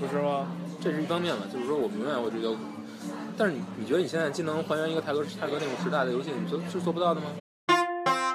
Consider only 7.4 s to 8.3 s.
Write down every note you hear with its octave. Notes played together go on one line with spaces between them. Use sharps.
F4
C4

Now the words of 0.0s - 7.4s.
不是吗？这是一方面嘛，就是说我们永远会追求。但是你你觉得你现在既能还原一个泰格泰格那种时代的游戏，你说是做不到的吗？